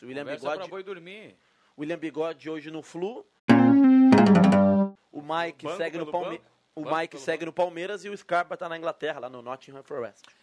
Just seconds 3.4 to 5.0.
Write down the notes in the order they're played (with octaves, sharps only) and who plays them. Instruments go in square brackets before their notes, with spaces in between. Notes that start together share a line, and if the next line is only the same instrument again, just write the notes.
[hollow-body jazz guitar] A#2 [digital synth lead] C#4
[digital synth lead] C4
C#4
C4
[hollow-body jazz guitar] G#2
[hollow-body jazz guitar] A#2 [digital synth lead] G#3
[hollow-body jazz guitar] G#2 [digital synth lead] G3
[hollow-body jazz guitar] G2 [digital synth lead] F3
[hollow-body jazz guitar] F2 [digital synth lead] G3
[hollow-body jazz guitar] G2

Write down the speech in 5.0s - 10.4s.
o Mike Banco segue no Palmeiras. banco? O Banco Mike segue no Palmeiras e o Scarpa tá na Inglaterra, lá no Nottingham Forest.